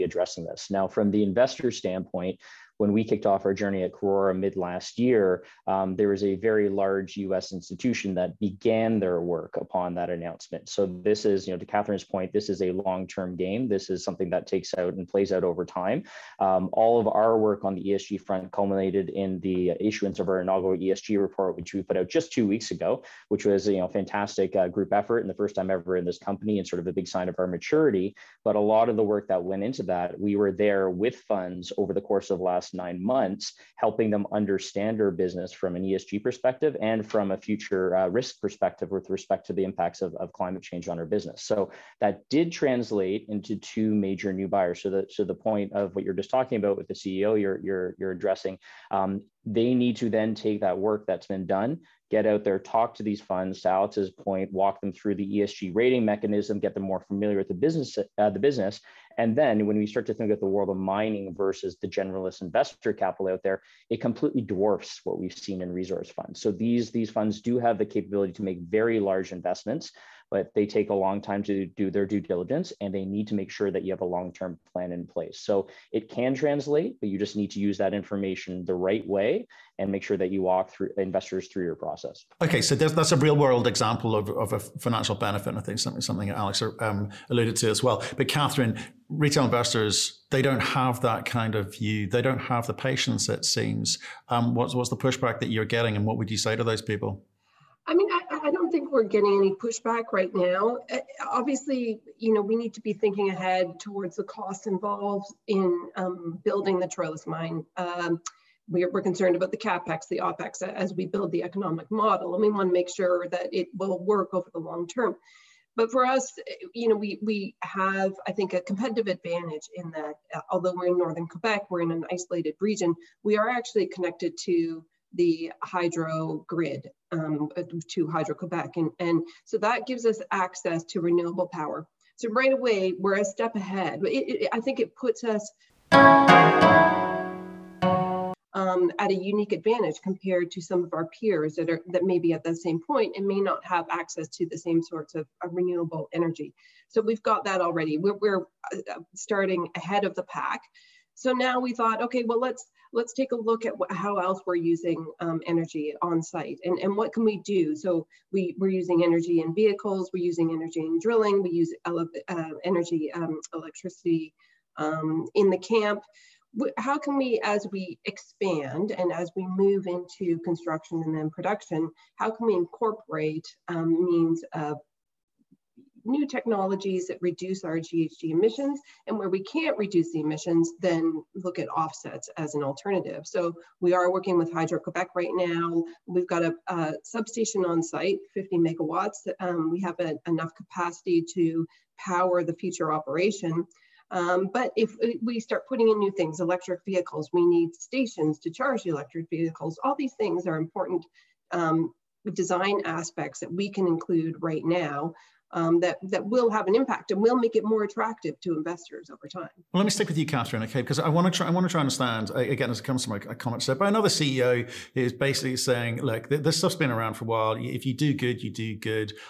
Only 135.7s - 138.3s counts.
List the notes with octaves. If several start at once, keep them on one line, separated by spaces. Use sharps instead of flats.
C#4 E4
D#4 F#4 G#4 A#4 C5
F#3 E4
F#3